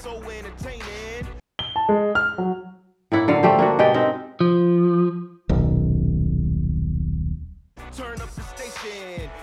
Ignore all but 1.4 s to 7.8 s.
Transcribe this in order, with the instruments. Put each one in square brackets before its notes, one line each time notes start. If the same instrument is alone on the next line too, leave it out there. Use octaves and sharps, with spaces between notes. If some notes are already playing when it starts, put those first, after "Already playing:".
[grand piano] G7
A5
G#3
F6
F#3
[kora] A2 A#3 E4 F#5
D3 F#3 F5
G3 A3 G4 C5
A#3 D4 F#4
B2 G#3 G4 G5
C4 D#4 A#4
[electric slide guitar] F3
[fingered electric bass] D#1 B1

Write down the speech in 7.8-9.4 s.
Turn up the station.